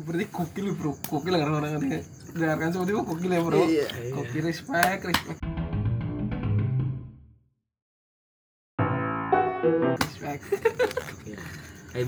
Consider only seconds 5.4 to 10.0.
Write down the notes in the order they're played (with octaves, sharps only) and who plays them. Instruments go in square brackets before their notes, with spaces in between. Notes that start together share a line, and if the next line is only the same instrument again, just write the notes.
[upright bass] E3
E2
G#2
A#2
A#1
G#3
B3
G#2
C3
D1
[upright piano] A1
F#4
E3
C3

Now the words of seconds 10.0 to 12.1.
respect. Kayak